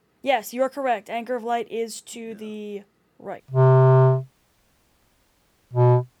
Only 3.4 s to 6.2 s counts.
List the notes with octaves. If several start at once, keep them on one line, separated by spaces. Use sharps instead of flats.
C3
B2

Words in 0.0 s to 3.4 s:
Yes, you're correct. Anchor of Light is to the right.